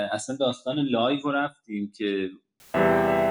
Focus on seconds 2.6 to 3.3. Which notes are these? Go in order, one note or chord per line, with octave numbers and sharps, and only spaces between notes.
E2 C3 E3 G3 E5
G5
E5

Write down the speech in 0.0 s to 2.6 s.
اصلا داستان live رو رفتیم که